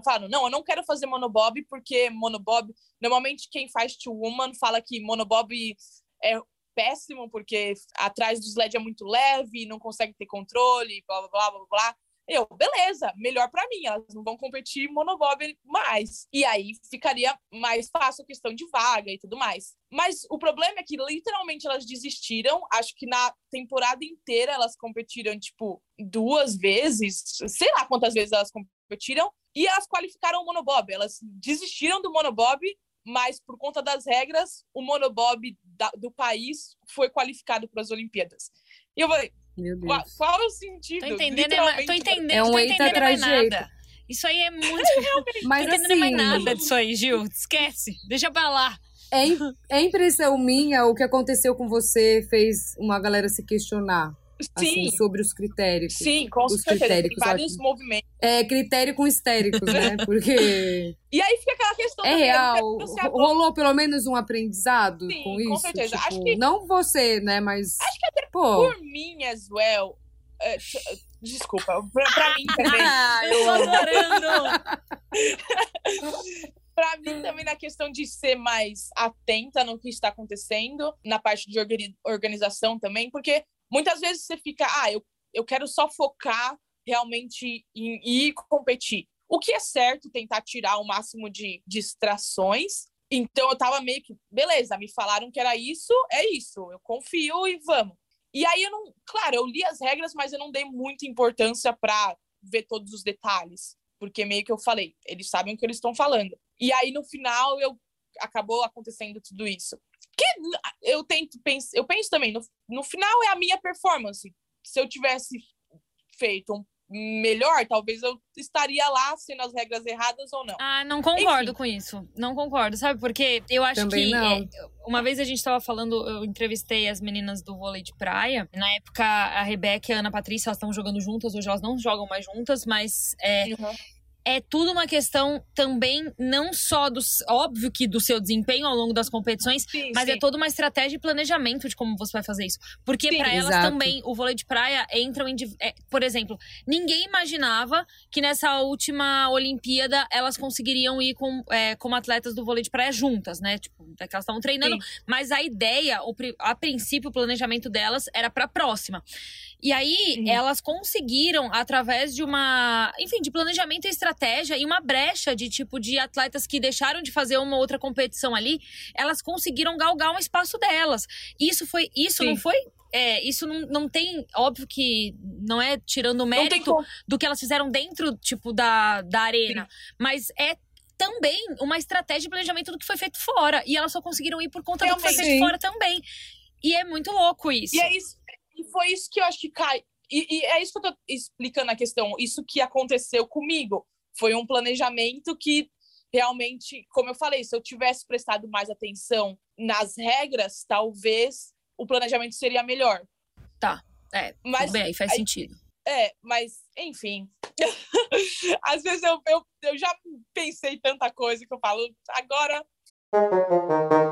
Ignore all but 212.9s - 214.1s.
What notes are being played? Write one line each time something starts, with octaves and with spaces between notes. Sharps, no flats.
G#3
F#3
F3
D#3
D#3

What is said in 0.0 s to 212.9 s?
Falaram, não, eu não quero fazer monobob, porque monobob... Normalmente, quem faz two woman fala que monobob é péssimo, porque atrás do sled é muito leve, não consegue ter controle, blá, blá, blá, blá, blá. Eu, beleza, melhor pra mim, elas não vão competir monobob mais. E aí ficaria mais fácil a questão de vaga e tudo mais. Mas o problema é que literalmente elas desistiram. Acho que na temporada inteira elas competiram, tipo, duas vezes, sei lá quantas vezes elas competiram, e elas qualificaram o monobob. Elas desistiram do monobob, mas por conta das regras, o monobob da- do país foi qualificado para as Olimpíadas. E eu falei, Meu qual, Deus. qual é o sentido? Tô entendendo, é, Literalmente, tô entendendo, É um tô entendendo, não é atrás eita. nada. Isso aí é muito. Mas Não entendendo mais assim, nada disso aí, Gil. Esquece. Deixa pra lá. é, é impressão minha, o que aconteceu com você fez uma galera se questionar assim, Sim, sobre os critérios. sim, com os certeza. Tem vários ótimo. movimentos. É critério com histéricos, né? Porque E aí fica aquela questão é real. Rolou pelo menos um aprendizado Sim, com com isso? certeza. Tipo, Acho que- Não você, né? Mas. Acho que até Pô, por mim as well. é, desculpa, pra, pra mim também. Ah, Eu adorando. Pra mim também na questão de ser mais atenta no que está acontecendo, na parte de organi- organização também, porque muitas vezes você fica, ah, eu, eu quero só focar realmente em ir competir. O que é certo, tentar tirar o máximo de distrações. Então eu tava meio que, beleza, me falaram que era isso, é isso, eu confio e vamos. E aí eu não, claro, eu li as regras, mas eu não dei muita importância pra ver todos os detalhes, porque meio que eu falei, eles sabem o que eles estão falando. E aí no final eu acabou acontecendo tudo isso. Que eu tento pensar, eu penso também, no, no final é a minha performance. Se eu tivesse feito um melhor, talvez eu estaria lá sendo as regras erradas ou não. Ah, não concordo Enfim. com isso. Não concordo, sabe? Porque eu acho Também que. não. é, uma vez a gente tava falando, eu entrevistei as meninas do vôlei de praia. Na época, a Rebeca e a Ana Patrícia, elas estão jogando juntas, hoje elas não jogam mais juntas, mas é, Uhum. É tudo uma questão também, não só do. Óbvio que do seu desempenho ao longo das competições, Sim, mas sim. é toda uma estratégia e planejamento de como você vai fazer isso. Porque Sim, pra elas exato. também, o vôlei de praia entram em. é, por exemplo, ninguém imaginava que nessa última Olimpíada elas conseguiriam ir com, é, como atletas do vôlei de praia juntas, né? Tipo, é que elas estavam treinando. Mas a ideia, o, a princípio, o planejamento delas era pra próxima. E aí, elas conseguiram, através de uma. Enfim, de planejamento e estratégia e uma brecha de tipo de atletas que deixaram de fazer uma outra competição ali, elas conseguiram galgar um espaço delas. Isso foi. Isso não Sim. foi. É, isso não, não tem. Óbvio que não é tirando o Não mérito do que elas fizeram dentro, tipo, da, da arena. Mas é também uma estratégia de planejamento do que foi feito fora. E elas só conseguiram ir por conta do que foi feito Sim. fora também. E é muito louco isso. E é isso. E foi isso que eu acho que cai. E, e é isso que eu tô explicando a questão. Isso que aconteceu comigo. Foi um planejamento que realmente, como eu falei, se eu tivesse prestado mais atenção nas regras, talvez o planejamento seria melhor. É, Mas tudo bem, aí faz aí- sentido. É, mas, enfim. Às vezes eu, eu, eu já pensei tanta coisa que eu falo, agora